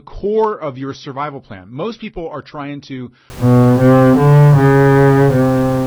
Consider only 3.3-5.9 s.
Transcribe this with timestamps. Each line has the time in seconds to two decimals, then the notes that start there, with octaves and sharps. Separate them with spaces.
3.41 B2
3.79 C3
4.17 D3
4.56 C#3
5.32 C3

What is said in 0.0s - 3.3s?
core of your survival plan. Most people are trying to